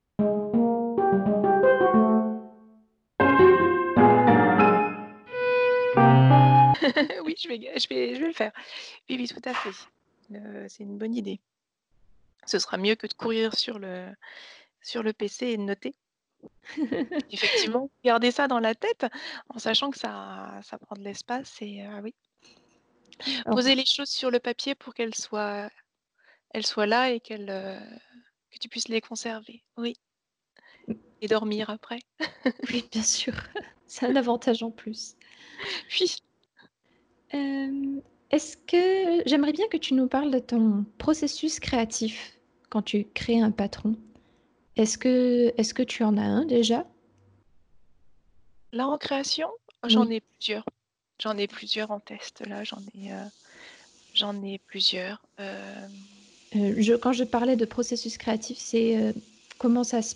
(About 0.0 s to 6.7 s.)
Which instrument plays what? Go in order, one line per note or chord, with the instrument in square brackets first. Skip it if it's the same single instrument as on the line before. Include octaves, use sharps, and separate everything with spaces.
[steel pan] G#3
A#3
G4
G3
G#3
G4
C5
F#4
A3
[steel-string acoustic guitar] B2 C#4 G#5 [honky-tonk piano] C5
[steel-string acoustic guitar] G3 F#4
F4
[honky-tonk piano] A#2 G#3 G#4 [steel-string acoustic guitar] B3
[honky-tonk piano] G#2 A#3 A6 [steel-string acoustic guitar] F#3 D4
[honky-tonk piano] G#3 E6 D#7
[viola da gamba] B4
[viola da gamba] C3 [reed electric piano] A#3 G4
[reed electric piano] D4 [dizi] G#5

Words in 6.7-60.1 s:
oui, je vais, je, vais, je vais le faire. Oui, oui, tout à fait. c'est une bonne idée. Ce sera mieux que de courir sur le, sur le PC et de noter. Effectivement, garder ça dans la tête en sachant que ça, ça prend de l'espace et euh, oui. Poser les choses sur le papier pour qu'elles soient, elles soient là et qu'elles, euh, que tu puisses les conserver. Oui. Et dormir après. oui, bien sûr. C'est un avantage en plus. Oui. Euh, est-ce que j'aimerais bien que tu nous parles de ton processus créatif quand tu crées un patron Est-ce que, est que tu en as un déjà? Là en création, j'en ai plusieurs. J'en ai plusieurs en test. Là, j'en ai, euh, j'en ai plusieurs. Euh. Euh, je, quand je parlais de processus créatif, c'est comment ça se